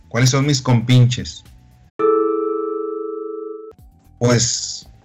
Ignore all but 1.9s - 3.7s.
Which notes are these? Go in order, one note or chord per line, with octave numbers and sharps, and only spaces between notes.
E4 G#4 A4 D6 E6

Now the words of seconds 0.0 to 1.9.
¿Cuáles son mis compinches?